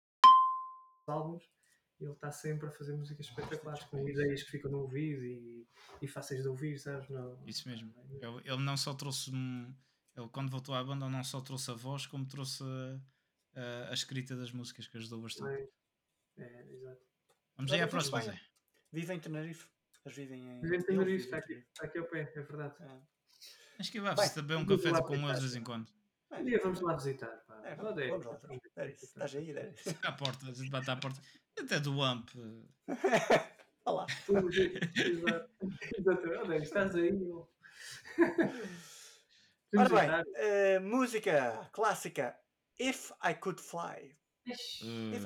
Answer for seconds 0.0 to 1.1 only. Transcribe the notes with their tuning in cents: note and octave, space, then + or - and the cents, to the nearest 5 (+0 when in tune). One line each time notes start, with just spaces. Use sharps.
C6 -10